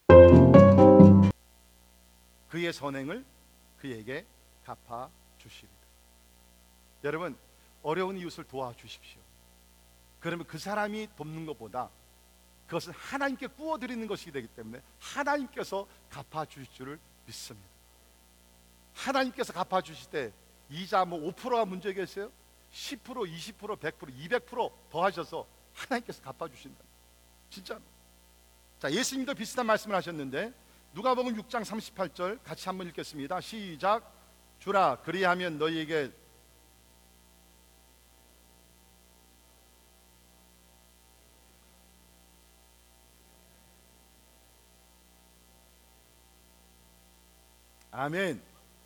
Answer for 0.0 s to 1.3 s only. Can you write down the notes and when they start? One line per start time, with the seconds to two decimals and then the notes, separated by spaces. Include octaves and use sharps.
0.09 F2 C5
0.32 C3 F3 A#3 C#4
0.54 G2 C#5
0.78 G3 C4 D#4
0.99 G2